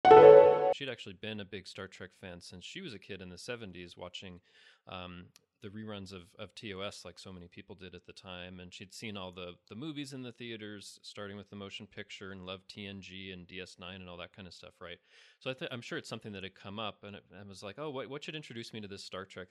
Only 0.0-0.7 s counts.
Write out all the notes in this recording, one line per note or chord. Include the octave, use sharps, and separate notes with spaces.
F#5
A4
B4
C#5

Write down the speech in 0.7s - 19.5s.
She'd actually been a big Star Trek fan since she was a kid in the 70s, watching um, the reruns of, of TOS like so many people did at the time. And she'd seen all the, the movies in the theaters, starting with the motion picture and loved TNG and DS9 and all that kind of stuff, right? So I th- I'm sure it's something that had come up. And it, I was like, oh, what, what should introduce me to this Star Trek